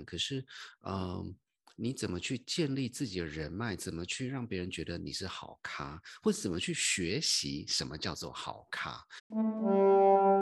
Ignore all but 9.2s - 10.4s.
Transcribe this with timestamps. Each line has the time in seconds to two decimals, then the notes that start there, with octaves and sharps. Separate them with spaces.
9.33 A3
9.60 G3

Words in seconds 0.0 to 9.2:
可是，嗯，你怎么去建立自己的人脉？怎么去让别人觉得你是好咖？或者怎么去学习什么叫做好咖？